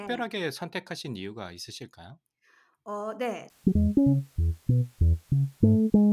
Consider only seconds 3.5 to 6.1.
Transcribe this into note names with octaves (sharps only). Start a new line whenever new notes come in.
F#3
E2 G#3
C#4
C#3
E2
B2
E2
C#3
G#2 A3
G#3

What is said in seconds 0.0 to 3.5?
특별하게 선택하신 이유가 있으실까요? 어, 네.